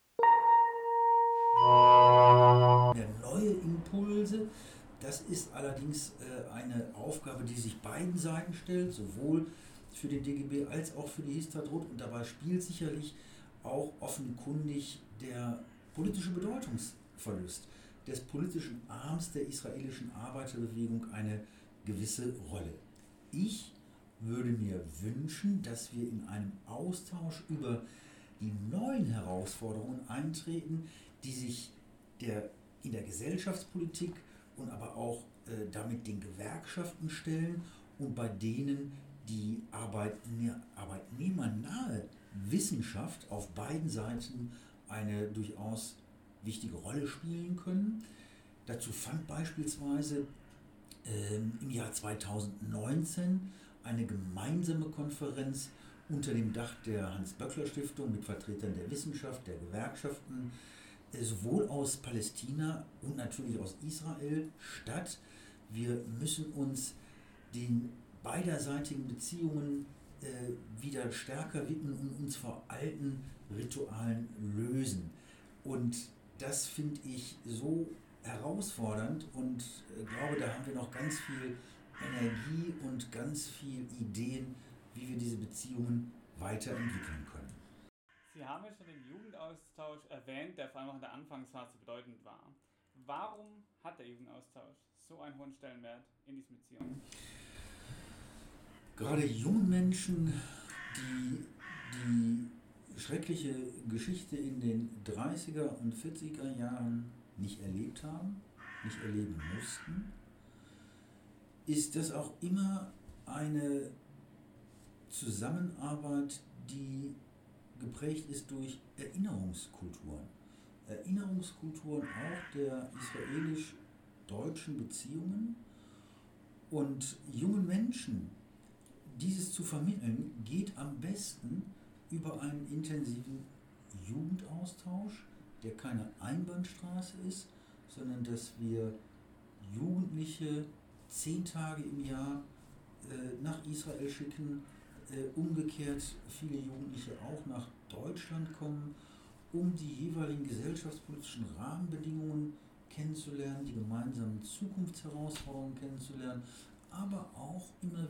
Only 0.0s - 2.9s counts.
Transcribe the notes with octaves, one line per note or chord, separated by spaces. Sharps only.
A#4 A#5
B2 B5